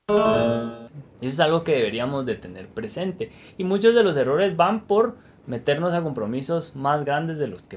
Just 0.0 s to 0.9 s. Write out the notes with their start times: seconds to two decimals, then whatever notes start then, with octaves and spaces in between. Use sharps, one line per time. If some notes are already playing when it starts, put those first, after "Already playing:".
0.09 G#3
0.17 A3
0.25 A2
0.33 A#2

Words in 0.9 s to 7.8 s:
Eso es algo que deberíamos de tener presente. Y muchos de los errores van por meternos a compromisos más grandes de los que